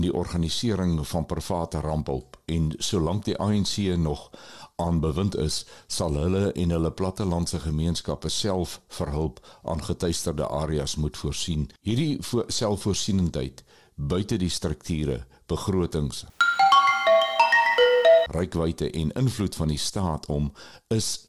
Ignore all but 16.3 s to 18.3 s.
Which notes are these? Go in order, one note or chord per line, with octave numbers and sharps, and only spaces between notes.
F6
G5
C#6
C7
E5
G7
A#5
A#6
B6
B4
E5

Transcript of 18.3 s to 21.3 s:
rykwyte en invloed van die staat om is